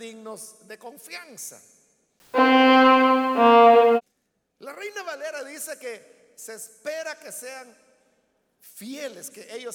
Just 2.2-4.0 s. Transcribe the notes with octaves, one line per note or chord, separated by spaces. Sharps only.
C4
A#3